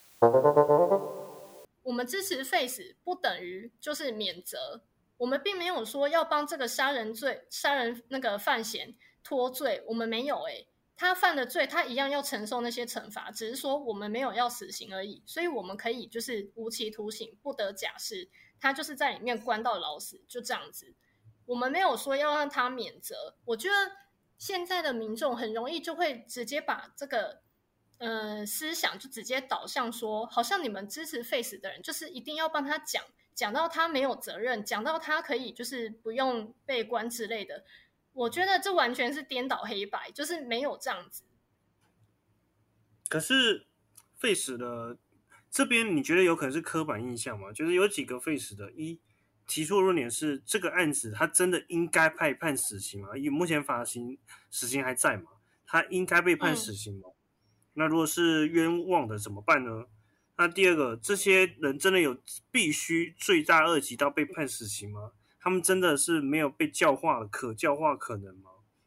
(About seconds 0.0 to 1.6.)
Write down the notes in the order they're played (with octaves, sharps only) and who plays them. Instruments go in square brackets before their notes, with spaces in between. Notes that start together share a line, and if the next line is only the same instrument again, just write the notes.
[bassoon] A#2
C3
D3
D3
D3
F3
G3